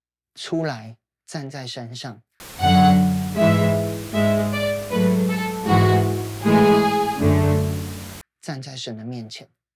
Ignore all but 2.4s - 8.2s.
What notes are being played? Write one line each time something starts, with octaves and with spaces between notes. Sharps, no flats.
F#2 D3 F#3 F#5
G#2 E3 G#3 E5
G#2 G#3 E5
D5
G#2 F#3 A3 B4
A4
G#2 E3 G#3 F#4
A2 E3 G#3 G#4
F#2 D3 A3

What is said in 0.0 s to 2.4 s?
出来站在山上，